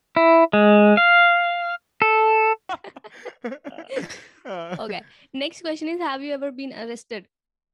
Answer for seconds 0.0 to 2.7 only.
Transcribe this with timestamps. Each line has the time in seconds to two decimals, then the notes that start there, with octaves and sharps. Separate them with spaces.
0.16 E4
0.53 G#3
0.97 F5
2.02 A4